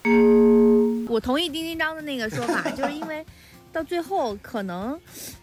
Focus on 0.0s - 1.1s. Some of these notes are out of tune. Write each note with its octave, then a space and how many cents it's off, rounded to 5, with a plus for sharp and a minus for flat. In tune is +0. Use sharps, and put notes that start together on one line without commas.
A#3 -5 G#4 +0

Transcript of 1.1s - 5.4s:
我同意丁丁章的那个说法， 就是因为到最后可能。